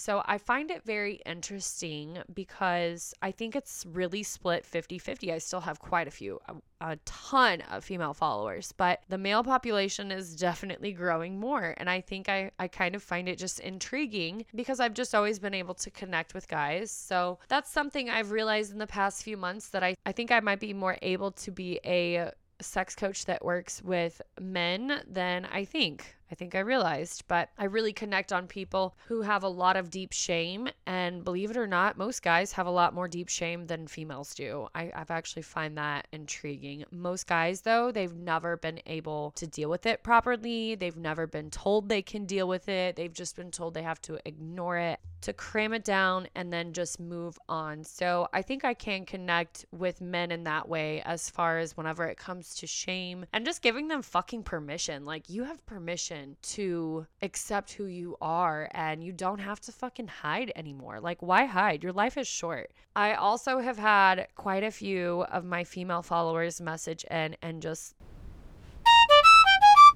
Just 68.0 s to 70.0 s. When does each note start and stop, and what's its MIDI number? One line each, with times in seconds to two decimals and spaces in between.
68.86 69.03 82
69.09 69.20 74
69.23 69.44 88
69.45 69.55 79
69.61 69.73 80
69.76 69.88 86